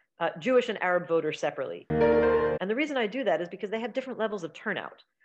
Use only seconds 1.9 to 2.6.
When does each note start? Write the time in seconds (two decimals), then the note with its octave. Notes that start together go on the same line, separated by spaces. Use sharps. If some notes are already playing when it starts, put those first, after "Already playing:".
Already playing: D#2 D#3 A#3
2.01 A#4 D5
2.12 A#4
2.23 C5
2.34 A#4